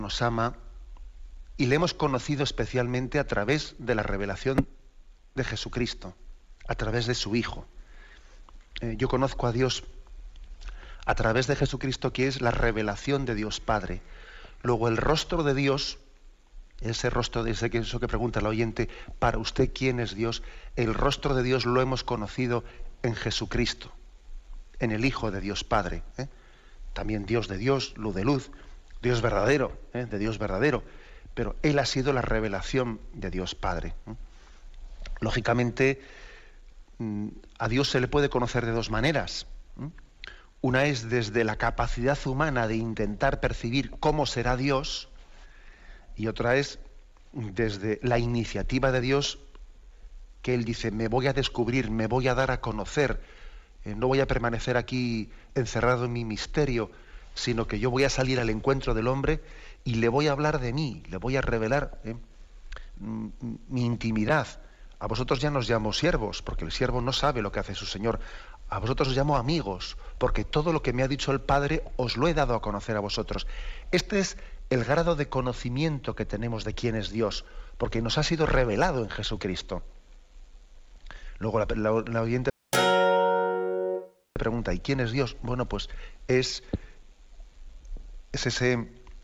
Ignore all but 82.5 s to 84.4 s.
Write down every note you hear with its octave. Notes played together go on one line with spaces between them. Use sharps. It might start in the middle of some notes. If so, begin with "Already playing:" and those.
F#3 A#4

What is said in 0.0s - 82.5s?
nos ama, y le hemos conocido especialmente a través de la revelación de Jesucristo, a través de su Hijo. Eh, yo conozco a Dios a través de Jesucristo, que es la revelación de Dios Padre. Luego el rostro de Dios, ese rostro de ese eso que pregunta el oyente, para usted quién es Dios, el rostro de Dios lo hemos conocido en Jesucristo, en el Hijo de Dios Padre. ¿eh? también Dios de Dios, luz de luz, Dios verdadero, ¿eh? de Dios verdadero, pero Él ha sido la revelación de Dios Padre. ¿eh? Lógicamente, mm, a Dios se le puede conocer de dos maneras. Una es desde la capacidad humana de intentar percibir cómo será Dios, y otra es desde la iniciativa de Dios que Él dice, me voy a descubrir, me voy a dar a conocer, eh, no voy a permanecer aquí encerrado en mi misterio, sino que yo voy a salir al encuentro del hombre y le voy a hablar de mí, le voy a revelar eh, mi intimidad. A vosotros ya nos llamo siervos, porque el siervo no sabe lo que hace su Señor. A vosotros os llamo amigos, porque todo lo que me ha dicho el Padre os lo he dado a conocer a vosotros. Este es el grado de conocimiento que tenemos de quién es Dios, porque nos ha sido revelado en Jesucristo. Luego la, oyente